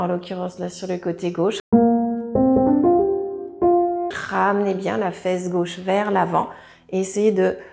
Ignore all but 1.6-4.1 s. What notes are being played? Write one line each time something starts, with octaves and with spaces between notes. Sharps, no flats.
A#3
C4
C4
D4
F4
G4
F4